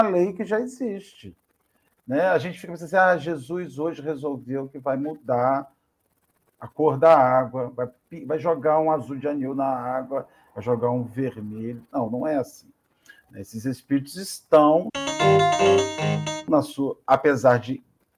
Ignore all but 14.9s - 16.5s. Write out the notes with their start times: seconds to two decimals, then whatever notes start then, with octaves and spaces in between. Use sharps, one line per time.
14.95 C#4
15.07 D#4
15.20 G2 D#3 F4
15.39 F4
15.52 D#4
15.59 G2 F3
15.66 C#4
15.78 D#4
15.98 G#2 D#3
16.27 D#4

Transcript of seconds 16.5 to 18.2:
na sua, apesar de,